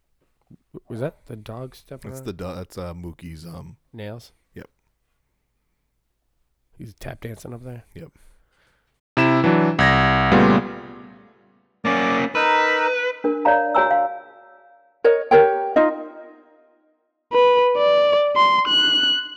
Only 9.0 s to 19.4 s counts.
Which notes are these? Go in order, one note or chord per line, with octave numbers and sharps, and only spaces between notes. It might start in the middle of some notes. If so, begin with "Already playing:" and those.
C3 E4 E7
E3 F#3 D4
C2 G#6 A#6
A#2 C#3 G3 A3 B3 F4
A#3 C#4 D5 D6
D#4 A#4 B4 E6
D4 A#4
C#5 D5 F5 A#5
F#4 C#5 G#5 A#5 E6
F5
A#4 C#5 D#5
G4 A#4 C#5 G5
D#4 F4 D#5
B4
D5
C6
F#6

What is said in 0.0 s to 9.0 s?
Was that the dog stepping That's on the du- that's uh, Mookie's um nails? He's tap dancing up there. Yep.